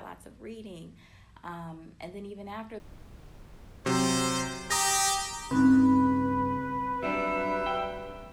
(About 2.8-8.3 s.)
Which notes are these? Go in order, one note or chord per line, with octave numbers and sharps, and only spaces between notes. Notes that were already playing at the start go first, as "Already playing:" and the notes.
C3 F#3 C5
G4 A#5 D#6 A#6
G2 C#3 C4 D#4 B4
F#3 G3 D4 G4 E5
G5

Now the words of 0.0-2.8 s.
lots of reading, um, and then even after